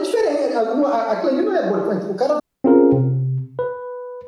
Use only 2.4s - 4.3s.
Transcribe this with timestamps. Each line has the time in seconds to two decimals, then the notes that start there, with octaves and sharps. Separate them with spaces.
2.64 C4 C#4 F4 G#4 A#4
2.92 C3
3.59 B4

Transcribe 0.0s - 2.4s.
diferente. Aquilo ali não é bolha. O cara